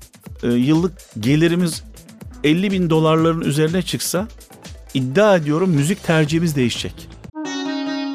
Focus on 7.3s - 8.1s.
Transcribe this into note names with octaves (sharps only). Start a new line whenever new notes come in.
D#4
C#4 F#4
D#4
D#4